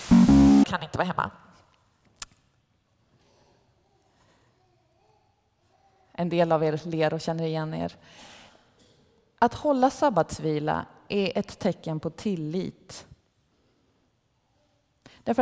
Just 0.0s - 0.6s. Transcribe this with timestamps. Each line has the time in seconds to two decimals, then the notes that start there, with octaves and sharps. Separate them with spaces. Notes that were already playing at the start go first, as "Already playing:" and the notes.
0.11 F#3 A#3
0.28 C#2 C#3 G#3 C#4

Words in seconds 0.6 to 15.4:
kan inte vara hemma. En del av er ler och känner igen er. Att hålla sabbatsvila är ett tecken på tillit. Därför